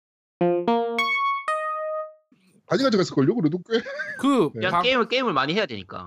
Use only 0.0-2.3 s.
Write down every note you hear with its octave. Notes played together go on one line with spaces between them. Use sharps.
F3
A#3
C#6
D#5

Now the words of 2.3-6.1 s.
많이 가져갔을걸요? 그래도 꽤. 그 네. 방- 게임을, 게임을 많이 해야 되니까.